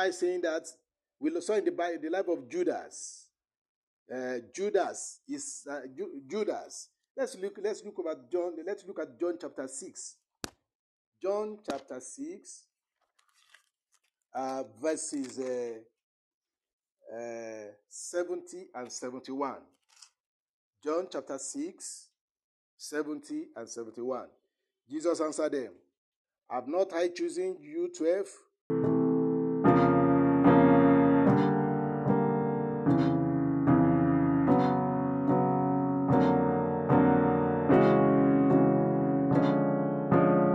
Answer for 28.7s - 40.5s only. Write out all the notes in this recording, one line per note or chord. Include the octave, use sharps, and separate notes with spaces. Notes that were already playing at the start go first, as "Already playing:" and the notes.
Already playing: C3 E3 A3
C3 E3 A3
F2 C#3 F3 A#3 C#4
F2 C#3 F3 A#3 C#4
D3 G3 A#3
D3 G3 A#3
F2 C#3 E3
F2 C#3 E3
C#3 F#3 B3
C#3 F#3 B3
F2 D3 F#3 A#3
F2 D3 F#3 A#3
C#3 E3 G#3 C#4 F#4
C#3 E3 G#3 C#4 F#4
D3 F3 G#3 C#4
D3 F3 G#3 C#4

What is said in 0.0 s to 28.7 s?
I saying that? We saw in the, the life of Judas. Uh, Judas is uh, Ju- Judas. Let's look. Let's look at John. Let's look at John chapter six. John chapter six, uh, verses uh, uh, seventy and seventy-one. John chapter six, 70 and 71. Jesus answered them, Have not I chosen you twelve,